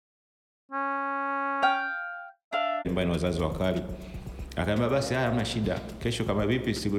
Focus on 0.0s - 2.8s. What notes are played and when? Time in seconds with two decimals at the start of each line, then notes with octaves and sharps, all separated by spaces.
0.72 C#4
1.62 F5 G5
2.53 D4 E5 F5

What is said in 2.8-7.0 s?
nyumbani wazazi wakali. Akaambia basi haya hamna shida. Kesho kama vipi siku